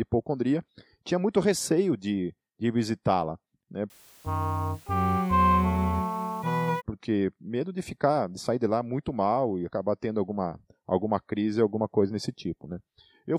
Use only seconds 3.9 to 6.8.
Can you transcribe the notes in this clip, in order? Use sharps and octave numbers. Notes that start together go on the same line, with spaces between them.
F#2 D#3
F#2 F#3 G4
E2 C5
A3
B2 E3 B4